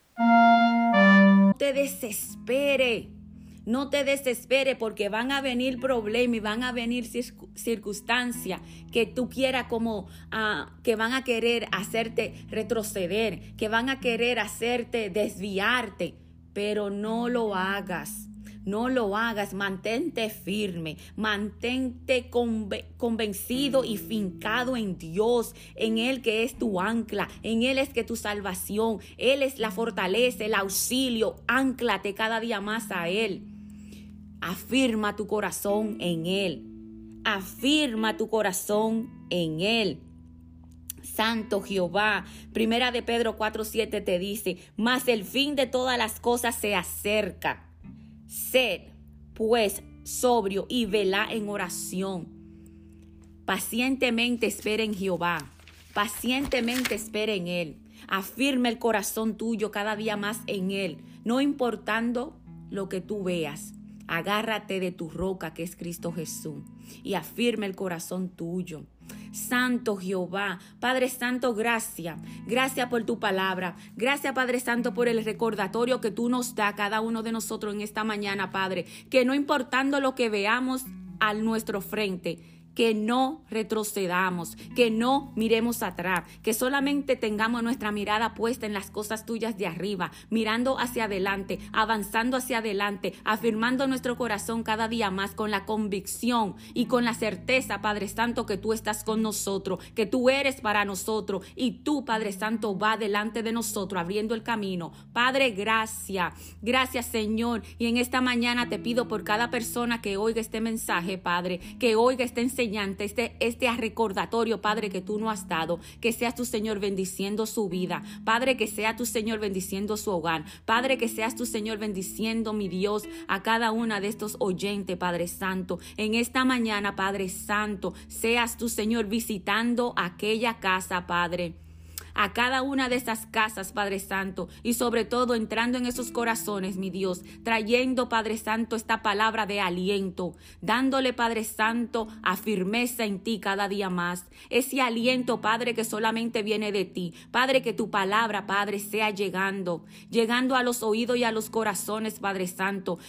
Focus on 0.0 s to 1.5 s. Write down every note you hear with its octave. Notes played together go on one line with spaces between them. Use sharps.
A#3 F5
A#3
G3 D5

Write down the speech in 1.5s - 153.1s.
te desespere. No te desespere porque van a venir problemas y van a venir circunstancias que tú quieras como ah, que van a querer hacerte retroceder, que van a querer hacerte desviarte, pero no lo hagas. No lo hagas, mantente firme, mantente convencido y fincado en Dios, en Él que es tu ancla, en Él es que tu salvación, Él es la fortaleza, el auxilio, anclate cada día más a Él. Afirma tu corazón en Él, afirma tu corazón en Él. Santo Jehová. Primera de Pedro 4:7 te dice, mas el fin de todas las cosas se acerca. Sed, pues, sobrio y velá en oración. Pacientemente espera en Jehová. Pacientemente espera en Él. Afirma el corazón tuyo cada día más en Él, no importando lo que tú veas. Agárrate de tu roca que es Cristo Jesús y afirma el corazón tuyo. Santo Jehová. Padre Santo, gracias. Gracias por tu palabra. Gracias, Padre Santo, por el recordatorio que tú nos da a cada uno de nosotros en esta mañana, Padre. Que no importando lo que veamos a nuestro frente, que no retrocedamos, que no miremos atrás, que solamente tengamos nuestra mirada puesta en las cosas tuyas de arriba, mirando hacia adelante, avanzando hacia adelante, afirmando nuestro corazón cada día más con la convicción y con la certeza, Padre Santo, que tú estás con nosotros, que tú eres para nosotros y tú, Padre Santo, va delante de nosotros abriendo el camino. Padre, gracias, gracias Señor. Y en esta mañana te pido por cada persona que oiga este mensaje, Padre, que oiga este enseñanza este, este recordatorio, Padre, que tú no has dado. Que seas tu Señor bendiciendo su vida. Padre, que sea tu Señor bendiciendo su hogar. Padre, que seas tu Señor bendiciendo, mi Dios, a cada una de estos oyentes, Padre Santo. En esta mañana, Padre Santo, seas tu Señor visitando aquella casa, Padre a cada una de esas casas, Padre Santo, y sobre todo entrando en esos corazones, mi Dios, trayendo, Padre Santo, esta palabra de aliento, dándole, Padre Santo, a firmeza en ti cada día más. Ese aliento, Padre, que solamente viene de ti. Padre, que tu palabra, Padre, sea llegando, llegando a los oídos y a los corazones, Padre Santo.